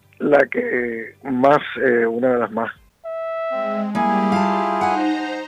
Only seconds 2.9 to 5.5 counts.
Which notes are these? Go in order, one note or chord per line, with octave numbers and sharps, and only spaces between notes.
E5
G#3 C4
G3 A#3 E4 G4 G#4 G#5
F4 F5 A5
D#4 C5 F#5 G#5 A#5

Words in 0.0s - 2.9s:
la que más, eh, una de las más